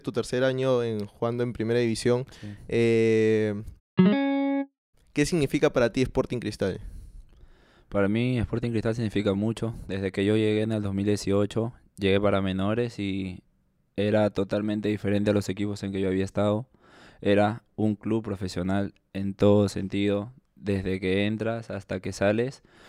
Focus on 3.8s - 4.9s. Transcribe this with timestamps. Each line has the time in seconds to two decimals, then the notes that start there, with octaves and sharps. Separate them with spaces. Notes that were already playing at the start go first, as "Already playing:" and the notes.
3.99 F#3
4.06 G#3
4.12 C#4